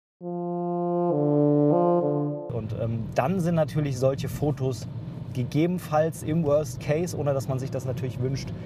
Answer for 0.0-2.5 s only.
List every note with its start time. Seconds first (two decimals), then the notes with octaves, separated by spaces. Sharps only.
0.23 F3
1.12 D3
1.72 F3
2.02 D3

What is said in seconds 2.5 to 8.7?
Und ähm, dann sind natürlich solche Fotos gegebenenfalls im Worst Case, ohne dass man sich das natürlich wünscht,